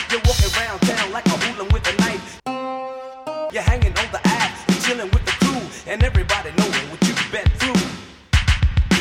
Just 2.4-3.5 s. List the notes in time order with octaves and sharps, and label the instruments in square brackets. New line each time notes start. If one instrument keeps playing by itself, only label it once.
[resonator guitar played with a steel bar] C4
D#4